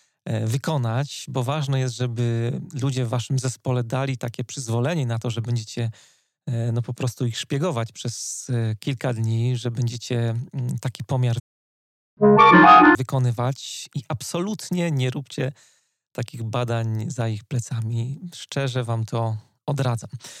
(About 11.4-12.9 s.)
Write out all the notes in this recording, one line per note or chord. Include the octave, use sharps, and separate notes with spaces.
C#3 G#3
A#4 A5 C#6 D6
F3 F#3 D4 D#4 F4
F5 F#5 G#5 D#6
D4 D#4 F4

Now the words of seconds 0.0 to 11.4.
e, wykonać, bo ważne jest, żeby ludzie w Waszym zespole dali takie przyzwolenie na to, że będziecie e, no po prostu ich szpiegować przez e, kilka dni, że będziecie mm, taki pomiar